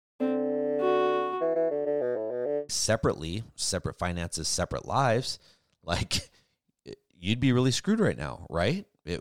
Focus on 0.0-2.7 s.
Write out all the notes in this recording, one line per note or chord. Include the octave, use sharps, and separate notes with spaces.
D3 C4
F#4
E3
E3
D3
D3
B2
A2
B2
D3